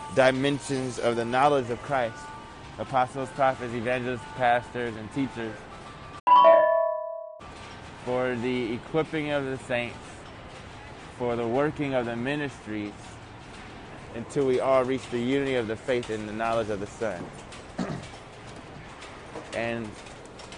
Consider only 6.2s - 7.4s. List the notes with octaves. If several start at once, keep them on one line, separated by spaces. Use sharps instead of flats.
B5
C#6
E5
D#5